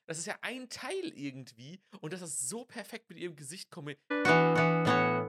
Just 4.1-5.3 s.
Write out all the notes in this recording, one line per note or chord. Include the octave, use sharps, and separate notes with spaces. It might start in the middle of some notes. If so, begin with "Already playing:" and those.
Already playing: D4 B4
E3 B3 F#4
E3 B3 F#4
A2 E3 B3 F#4 C#5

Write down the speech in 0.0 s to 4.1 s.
das ist ja ein Teil irgendwie und dass das so perfekt mit ihrem Gesicht kommt,